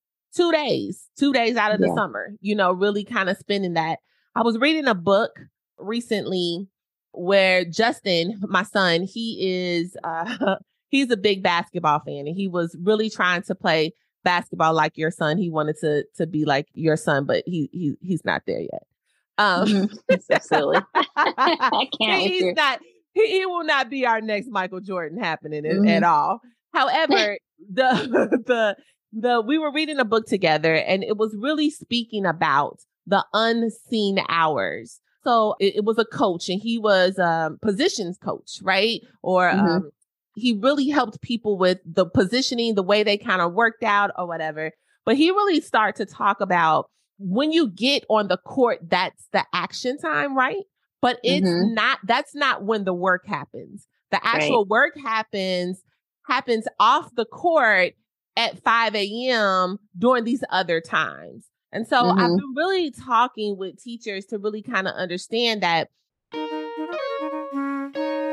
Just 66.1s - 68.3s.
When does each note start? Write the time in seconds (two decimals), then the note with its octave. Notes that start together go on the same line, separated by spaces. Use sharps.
66.33 D#4 A#4
66.50 D#4
66.77 D#4
66.87 F4
66.93 D#5
66.98 C5 C#5
67.09 A#4
67.20 D#4
67.31 D#4
67.52 C#4
67.95 D#4 C#5